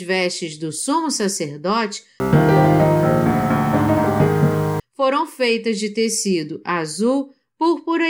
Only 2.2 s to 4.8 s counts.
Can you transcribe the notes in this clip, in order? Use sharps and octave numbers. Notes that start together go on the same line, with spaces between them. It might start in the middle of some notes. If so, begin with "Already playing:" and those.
Already playing: C2
D#3 F4
G4
G#1
F4
F3 D#4
A#1
D2
D2
G#2 D4
D#4
G#2
G4
D#3 G#4
D#3